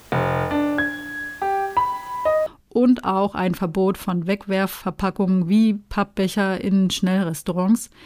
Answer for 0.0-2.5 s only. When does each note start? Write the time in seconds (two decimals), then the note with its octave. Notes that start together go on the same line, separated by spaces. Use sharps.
0.12 F1
0.51 D4
0.78 G#6
1.42 G4
1.77 B5
2.25 D#5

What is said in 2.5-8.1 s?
und auch ein Verbot von Wegwerfverpackungen wie Pappbecher in Schnellrestaurants.